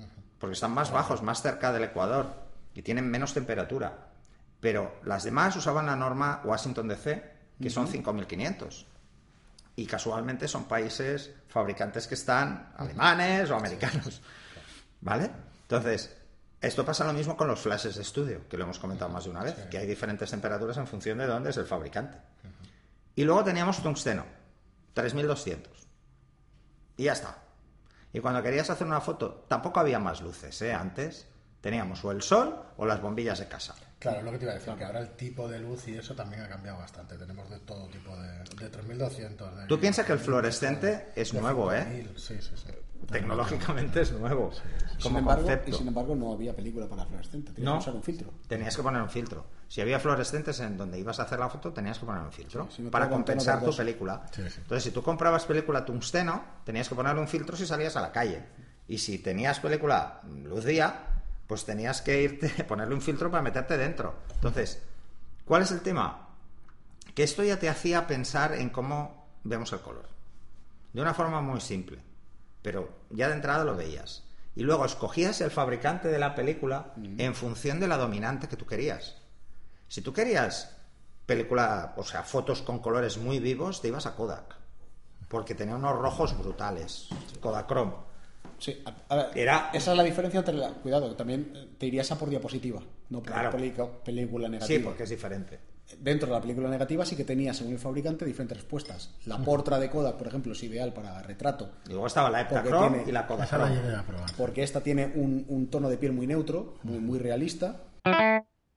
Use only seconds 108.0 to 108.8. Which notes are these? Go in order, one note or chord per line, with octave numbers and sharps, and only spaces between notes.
F#3
E4
A3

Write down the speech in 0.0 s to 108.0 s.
porque están más bajos, más cerca del Ecuador y tienen menos temperatura. Pero las demás usaban la norma Washington DC, que son 5500. Y casualmente son países fabricantes que están alemanes o americanos. ¿Vale? Entonces, esto pasa lo mismo con los flashes de estudio, que lo hemos comentado más de una vez, que hay diferentes temperaturas en función de dónde es el fabricante. Y luego teníamos tungsteno, 3200. Y ya está. Y cuando querías hacer una foto, tampoco había más luces, ¿eh? Antes teníamos o el sol o las bombillas de casa. Claro, lo que te iba a decir, que ahora el tipo de luz y eso también ha cambiado bastante. Tenemos de todo tipo de, de 3200. De, Tú piensas que el fluorescente es nuevo, ¿eh? 5000, Sí, sí, sí. Tecnológicamente es nuevo. Sin Como embargo, concepto. y sin embargo, no había película para fluorescente. Tenías No. que usar un filtro. Tenías que poner un filtro. Si había fluorescentes en donde ibas a hacer la foto, tenías que poner un filtro Sí, si para compensar tu película. Entonces, si tú comprabas película tungsteno, tenías que ponerle un filtro si salías a la calle. Y si tenías película luz día, pues tenías que irte, ponerle un filtro para meterte dentro. Entonces, ¿cuál es el tema? Que esto ya te hacía pensar en cómo vemos el color. De una forma muy simple. Pero ya de entrada lo veías. Y luego escogías el fabricante de la película en función de la dominante que tú querías. Si tú querías película, o sea, fotos con colores muy vivos, te ibas a Kodak. Porque tenía unos rojos brutales. Kodachrome. Sí, a, a ver, Era- esa es la diferencia entre la. Cuidado, también eh, te irías a por diapositiva, no por Claro. pelica- película negativa. Sí, porque es diferente. Dentro de la película negativa sí que tenía, según el fabricante, diferentes respuestas. La Portra de Kodak, por ejemplo, es ideal para retrato, Y luego estaba la Porque Eplachrome tiene- y la Esa la porque esta tiene un, un tono de piel muy neutro, muy, muy realista.